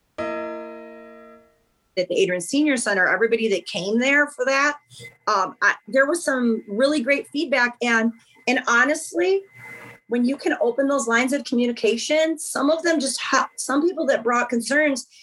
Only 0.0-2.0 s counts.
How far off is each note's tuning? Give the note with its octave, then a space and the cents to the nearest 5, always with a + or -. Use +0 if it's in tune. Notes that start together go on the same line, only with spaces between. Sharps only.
A#3 -20 E4 +30 D#5 +0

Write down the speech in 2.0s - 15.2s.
at the Adrian Senior Center. Everybody that came there for that, um, I, there was some really great feedback. And and honestly, when you can open those lines of communication, some of them just have some people that brought concerns,